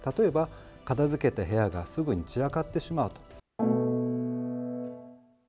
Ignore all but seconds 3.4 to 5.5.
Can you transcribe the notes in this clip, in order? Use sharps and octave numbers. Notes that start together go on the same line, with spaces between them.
B2 A3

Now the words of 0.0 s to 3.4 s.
例えば片付けた部屋がすぐに散らかってしまうと